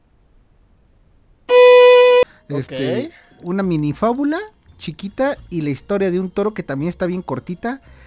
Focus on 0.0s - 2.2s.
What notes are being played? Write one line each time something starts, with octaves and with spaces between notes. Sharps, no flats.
B4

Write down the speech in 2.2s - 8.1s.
Este, una mini fábula chiquita y la historia de un toro que también está bien cortita.